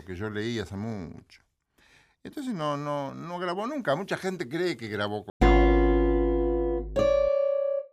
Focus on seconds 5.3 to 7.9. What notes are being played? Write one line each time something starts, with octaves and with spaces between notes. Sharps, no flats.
G#1 B3 C#4 F4
C#5 D5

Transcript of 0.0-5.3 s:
que yo leí hace mucho. Entonces no, no, no grabó nunca. Mucha gente cree que grabó,